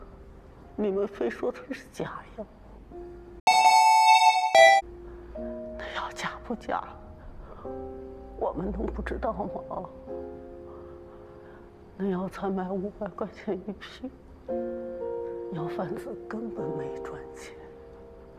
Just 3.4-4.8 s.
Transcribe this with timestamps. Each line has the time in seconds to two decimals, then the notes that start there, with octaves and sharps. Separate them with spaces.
3.47 F#5 A5
3.65 F#5 A5
4.55 E5 G5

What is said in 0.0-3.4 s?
你们非说它是假药，